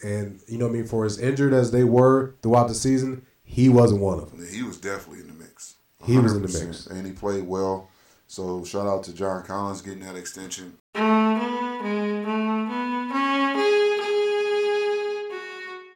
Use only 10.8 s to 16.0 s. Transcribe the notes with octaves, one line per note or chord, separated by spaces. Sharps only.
A3
B3
G#3
A3
B3
C#4
G#4
G#4
F#4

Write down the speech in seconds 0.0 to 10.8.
and you know what I mean. For as injured as they were throughout the season, he wasn't one of them. he was definitely in the mix. He was in the mix. and he played well. So shout out to John Collins getting that extension.